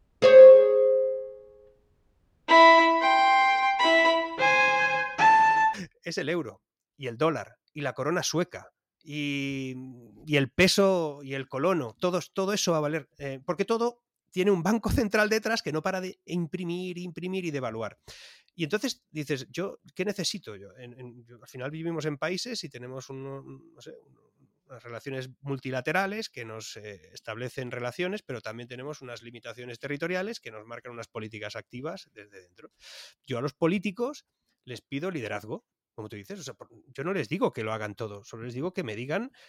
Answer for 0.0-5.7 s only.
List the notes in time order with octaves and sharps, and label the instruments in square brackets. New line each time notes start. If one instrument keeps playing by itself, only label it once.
[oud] G#4 C5 C#5
[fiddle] E4 B5
G5 C6
E4 B5
[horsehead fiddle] C5 G#5
A5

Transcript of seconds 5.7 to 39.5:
es el euro y el dólar y la corona sueca. Y, el peso y el colono, todo, eso va a valer, eh, porque todo tiene un banco central detrás que no para de imprimir, imprimir y devaluar. Y entonces dices, yo, ¿qué necesito yo? al final vivimos en países y tenemos unas relaciones multilaterales que nos eh, establecen relaciones, pero también tenemos unas limitaciones territoriales que nos marcan unas políticas activas desde dentro. Yo a los políticos les pido liderazgo, como tú dices, yo no les digo que lo hagan todo, solo les digo que me digan